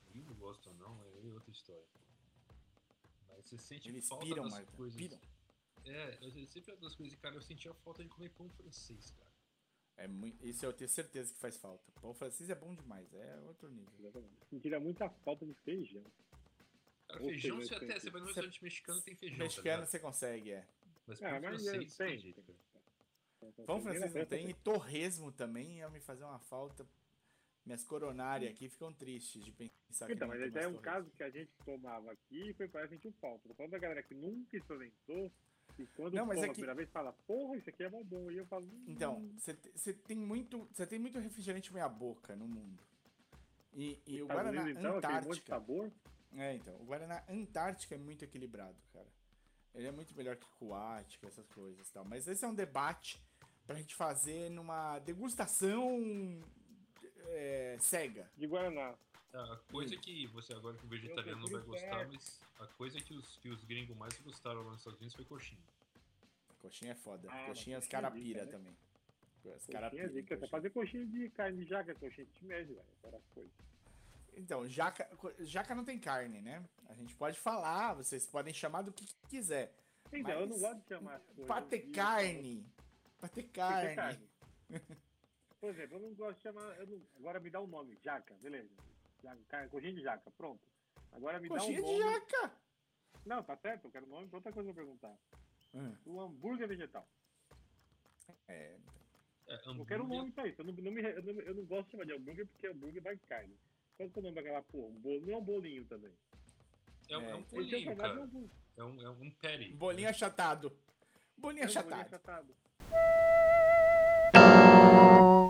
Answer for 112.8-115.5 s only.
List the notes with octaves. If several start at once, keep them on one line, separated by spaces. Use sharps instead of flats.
E5
A#1 G2 F#3 A#3 A5 A#5 F6